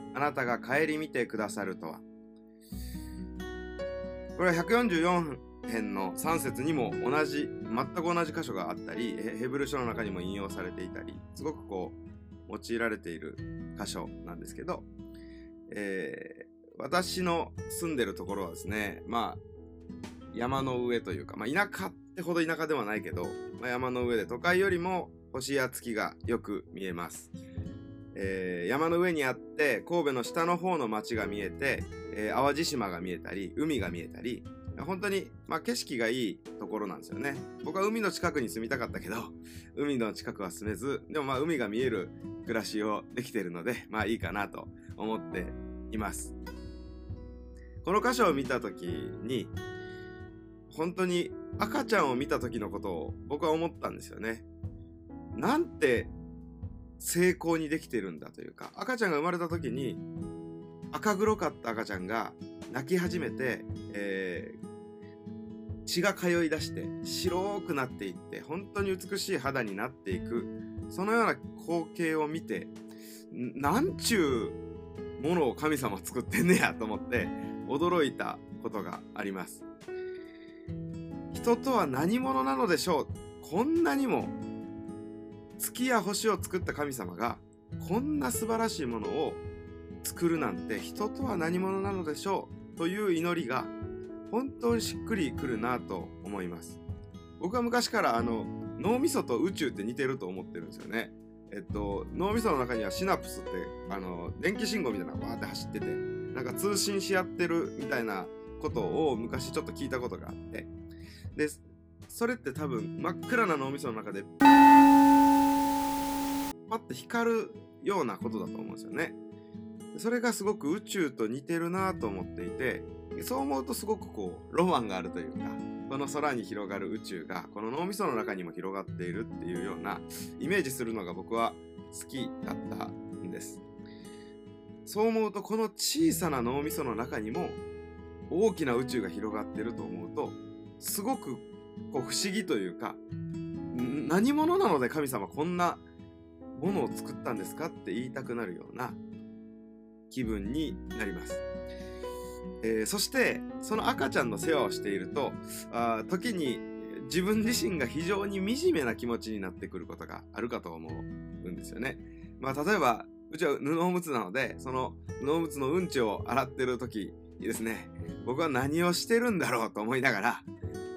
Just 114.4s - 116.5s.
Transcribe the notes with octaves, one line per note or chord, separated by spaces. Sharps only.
C#4 A5